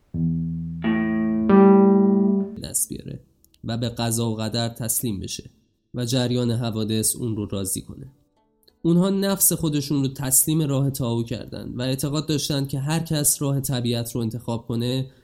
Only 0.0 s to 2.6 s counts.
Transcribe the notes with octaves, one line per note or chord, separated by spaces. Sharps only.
E2
A2
G3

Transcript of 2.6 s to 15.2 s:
دست بیاره و به قضا و قدر تسلیم بشه و جریان حوادث اون رو راضی کنه. اونها نفس خودشون رو تسلیم راه تاو کردن و اعتقاد داشتند که هر کس راه طبیعت رو انتخاب کنه